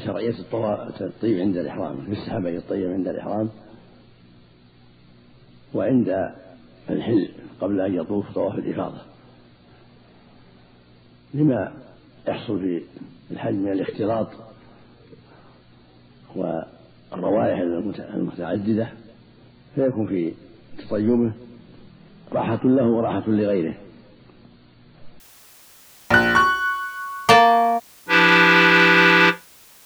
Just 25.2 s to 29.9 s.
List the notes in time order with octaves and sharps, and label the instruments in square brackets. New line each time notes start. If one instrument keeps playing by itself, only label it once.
[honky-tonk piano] A#1 F#6
C#6 F#6
[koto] A#3 A5
[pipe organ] F3 D4 E4 G4 B4